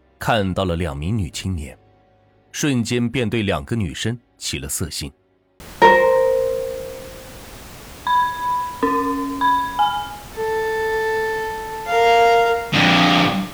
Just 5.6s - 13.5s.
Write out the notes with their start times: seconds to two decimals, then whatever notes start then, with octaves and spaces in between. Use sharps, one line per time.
5.82 A#4 C5
8.07 B5
8.83 C#4
9.41 B5
9.79 G#5
10.36 A4
11.87 A#4 F5
12.74 F2 D3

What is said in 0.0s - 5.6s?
看到了两名女青年，瞬间便对两个女生起了色心。